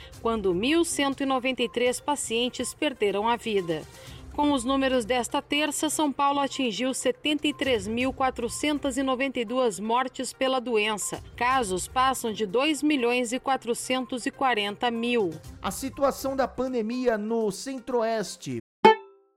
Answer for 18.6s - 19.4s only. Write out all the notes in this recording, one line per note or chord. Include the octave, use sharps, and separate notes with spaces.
A4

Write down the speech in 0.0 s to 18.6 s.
quando 1.193 pacientes perderam a vida. Com os números desta terça, São Paulo atingiu 73.492 mortes pela doença. Casos passam de 2 milhões e 440 mil. A situação da pandemia no Centro-Oeste.